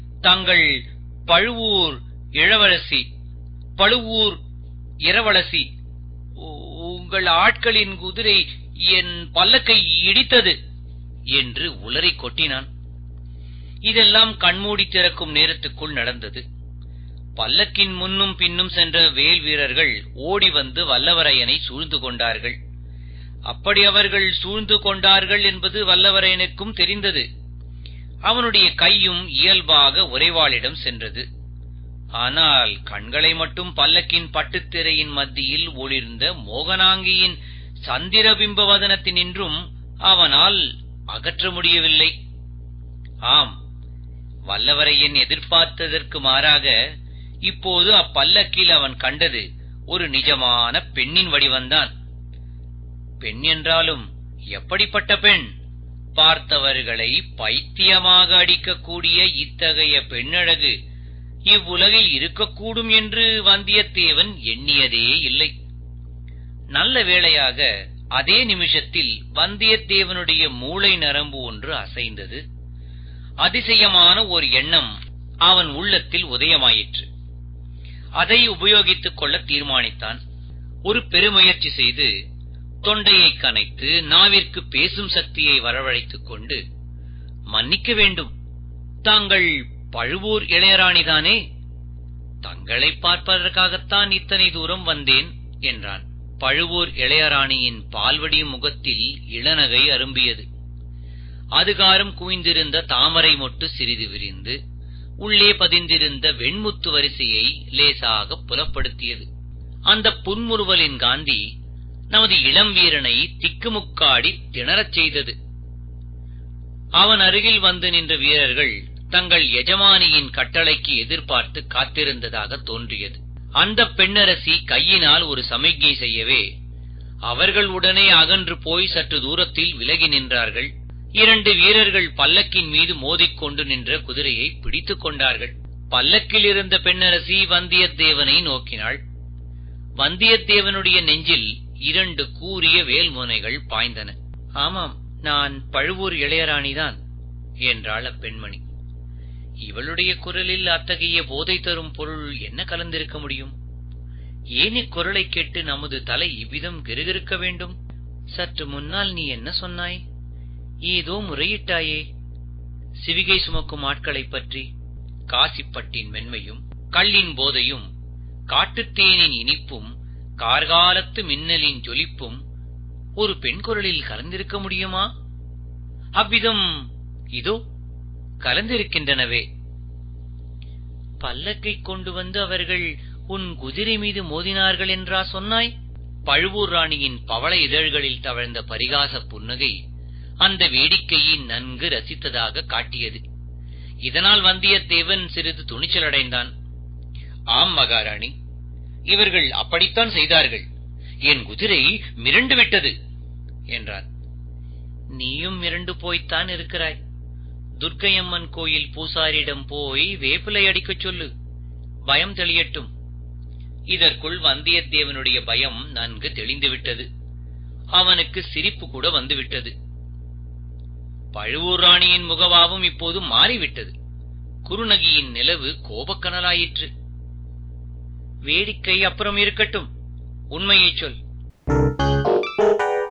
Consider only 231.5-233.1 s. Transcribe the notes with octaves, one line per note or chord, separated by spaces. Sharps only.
C2 D3 A4 A#4
C#2 C#4 G#4 F#6 G6
F#3 G#3 A#3 D4 F4
D6 E6
G#3 A3 G4 A4 A#4
G#4 B4 D5 F#5 G5 A#5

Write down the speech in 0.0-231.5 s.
தாங்கள் பழுவூர் இளவரசி பழுவூர் இரவலசி உங்கள் ஆட்களின் குதிரை என் பல்லக்கை இடித்தது என்று உளறி கொட்டினான். இதெல்லாம் கண்மூடி திறக்கும் நேரத்துக்குள் நடந்தது. பல்லக்கின் முன்னும் பின்னும் சென்ற வேல் வீரர்கள் ஓடி வந்து வல்லவரையனை சூழ்ந்து கொண்டார்கள். அப்படி அவர்கள் சூழ்ந்து கொண்டார்கள் என்பது வல்லவரையனுக்கும் தெரிந்தது. அவனுடைய கையும் இயல்பாக உறைவாளிடம் சென்றது. ஆனால் கண்களை மட்டும் பல்லக்கின் பட்டுத்திரையின் மத்தியில் ஒளிர்ந்த மோகனாங்கியின் சந்திரபிம்ப வதனத்தினின்றும் அவனால் அகற்ற முடியவில்லை. ஆம் வல்லவரையன் எதிர்பார்த்ததற்கு மாறாக இப்போது அப்பல்லக்கில் அவன் கண்டது ஒரு நிஜமான பெண்ணின் வடிவந்தான். பெண் என்றாலும் எப்படிப்பட்ட பெண்? பார்த்தவர்களை பைத்தியமாக அடிக்கக்கூடிய இத்தகைய பெண்ணழகு இவ்வுலகில் இருக்கக்கூடும் என்று வந்தியத்தேவன் எண்ணியதே இல்லை. நல்ல வேளையாக அதே நிமிஷத்தில் வந்தியத்தேவனுடைய மூளை நரம்பு ஒன்று அசைந்தது. அதிசயமான ஒரு எண்ணம் அவன் உள்ளத்தில் உதயமாயிற்று. அதை உபயோகித்துக் கொள்ள தீர்மானித்தான். ஒரு பெருமுயற்சி செய்து தொண்டையை கனைத்து நாவிற்கு பேசும் சக்தியை வரவழைத்துக் கொண்டு மன்னிக்க வேண்டும். தாங்கள் பழுவூர் இளையராணிதானே? தங்களை பார்ப்பதற்காகத்தான் இத்தனை தூரம் வந்தேன் என்றான். பழுவூர் இளையராணியின் பால்வடி முகத்தில் இளநகை அரும்பியது. அதுகாரம் குவிந்திருந்த தாமரை மொட்டு சிறிது விரிந்து உள்ளே பதிந்திருந்த வெண்முத்து வரிசையை லேசாக புலப்படுத்தியது. அந்த புன்முறுவலின் காந்தி நமது இளம் வீரனை திக்குமுக்காடி திணறச் செய்தது. அவன் அருகில் வந்து நின்ற வீரர்கள் தங்கள் எஜமானியின் கட்டளைக்கு எதிர்பார்த்து காத்திருந்ததாக தோன்றியது. அந்த பெண்ணரசி கையினால் ஒரு சமிக்ஞை செய்யவே அவர்கள் உடனே அகன்று போய் சற்று தூரத்தில் விலகி நின்றார்கள். இரண்டு வீரர்கள் பல்லக்கின் மீது மோதிக்கொண்டு நின்ற குதிரையை பிடித்துக் கொண்டார்கள். பல்லக்கில் இருந்த பெண்ணரசி வந்தியத்தேவனை நோக்கினாள். வந்தியத்தேவனுடைய நெஞ்சில் இரண்டு கூரிய வேல்முனைகள் பாய்ந்தன. ஆமாம் நான் பழுவூர் இளையராணிதான் என்றாள் அப்பெண்மணி. இவளுடைய குரலில் அத்தகைய போதை தரும் பொருள் என்ன கலந்திருக்க முடியும்? ஏன் இக்குரலை கேட்டு நமது தலை இவ்விதம் கிருகிருக்க வேண்டும்? சற்று முன்னால் நீ என்ன சொன்னாய்? ஏதோ முறையிட்டாயே. சிவிகை சுமக்கும் ஆட்களைப் பற்றி காசிப்பட்டின் மென்மையும் கள்ளின் போதையும் காட்டுத்தேனின் இனிப்பும் கார்காலத்து மின்னலின் ஜொலிப்பும் ஒரு பெண் குரலில் கலந்திருக்க முடியுமா? அவ்விதம் இதோ கலந்திருக்கின்றனவே. பல்லக்கை கொண்டு வந்து அவர்கள் உன் குதிரை மீது மோதினார்கள் என்றா சொன்னாய்? பழுவூர் ராணியின் பவள இதழ்களில் தவழ்ந்த பரிகாச புன்னகை அந்த வேடிக்கையை நன்கு ரசித்ததாக காட்டியது. இதனால் வந்தியத்தேவன் சிறிது துணிச்சலடைந்தான். ஆம் மகாராணி இவர்கள் அப்படித்தான் செய்தார்கள். என் குதிரை மிரண்டு விட்டது என்றான் நீயும் மிரண்டு போய்த்தான் இருக்கிறாய். துர்க்கையம்மன் கோயில் பூசாரியிடம் போய் வேப்பிலை அடிக்கச் சொல்லு. பயம் தெளியட்டும். இதற்குள் வந்தியத்தேவனுடைய பயம் நன்கு தெளிந்துவிட்டது. அவனுக்கு சிரிப்பு கூட வந்துவிட்டது. பழுவூர் ராணியின் முகவாவும் இப்போது மாறிவிட்டது. குறுநகியின் நிலவு கோபக்கனலாயிற்று. வேடிக்கை அப்புறம் இருக்கட்டும். உண்மையைச் சொல்.